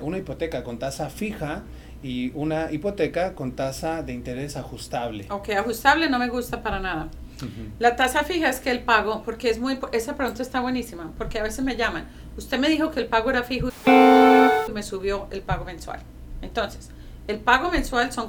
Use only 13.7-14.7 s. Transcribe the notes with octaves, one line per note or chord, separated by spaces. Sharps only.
D#2 A#3 C4 A4 F#5